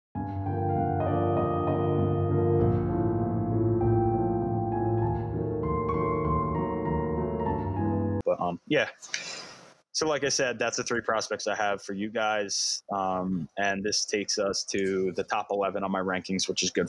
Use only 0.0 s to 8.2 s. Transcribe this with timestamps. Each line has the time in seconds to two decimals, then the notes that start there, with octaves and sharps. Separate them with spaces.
0.15 G2 G#5
0.45 D3 F3 A#3 G5
0.69 F5
0.76 G2 F#5
1.00 D#5
1.06 D3 F3 A#3 D5
1.37 G2 D#5
1.67 D3 F3 A#3 D#5
1.98 G2
2.28 D3 F3 A#3
2.59 A#1
2.89 A2 F3
3.20 A#1
3.50 A2 F3
3.80 A#1 G5
4.11 A2 F3
4.41 A#1 G5
4.72 A2 F3 G#5
4.98 G#5
5.02 D#2 A5
5.33 D#3 F#3 A3
5.63 D#2 C6
5.89 C#6
5.94 D#3 F#3 A3 C6
6.25 D#2 C6
6.55 D#3 F#3 A3 A#5
6.85 D#2 A#5
7.15 D#3 F#3 A3
7.40 A#5
7.46 G2 A5
7.76 E3 G#3 B3 G#5